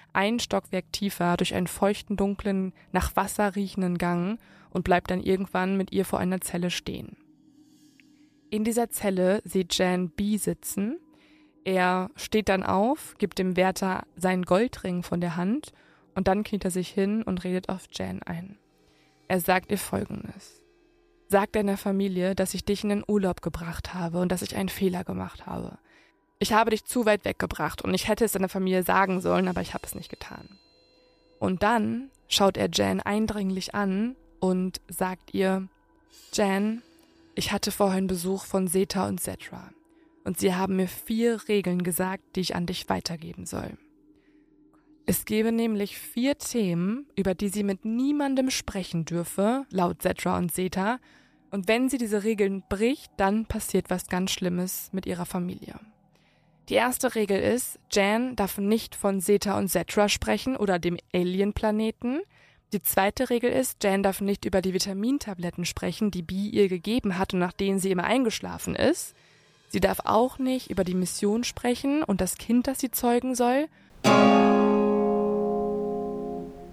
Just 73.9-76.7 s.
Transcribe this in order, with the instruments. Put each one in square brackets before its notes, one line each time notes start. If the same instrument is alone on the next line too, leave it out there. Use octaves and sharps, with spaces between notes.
[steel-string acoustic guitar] F2 F3 G#3 C#5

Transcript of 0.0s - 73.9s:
ein Stockwerk tiefer durch einen feuchten, dunklen, nach Wasser riechenden Gang und bleibt dann irgendwann mit ihr vor einer Zelle stehen. In dieser Zelle sieht Jan B sitzen. Er steht dann auf, gibt dem Wärter seinen Goldring von der Hand und dann kniet er sich hin und redet auf Jan ein. Er sagt ihr Folgendes. Sag deiner Familie, dass ich dich in den Urlaub gebracht habe und dass ich einen Fehler gemacht habe. Ich habe dich zu weit weggebracht und ich hätte es deiner Familie sagen sollen, aber ich habe es nicht getan. Und dann schaut er Jan eindringlich an und sagt ihr, Jan, ich hatte vorhin Besuch von Seta und Zetra und sie haben mir vier Regeln gesagt, die ich an dich weitergeben soll. Es gebe nämlich vier Themen, über die sie mit niemandem sprechen dürfe, laut Zetra und Seta, und wenn sie diese Regeln bricht, dann passiert was ganz Schlimmes mit ihrer Familie. Die erste Regel ist, Jan darf nicht von Zeta und Zetra sprechen oder dem Alien-Planeten. Die zweite Regel ist, Jan darf nicht über die Vitamintabletten sprechen, die Bee ihr gegeben hat und nach denen sie immer eingeschlafen ist. Sie darf auch nicht über die Mission sprechen und das Kind, das sie zeugen soll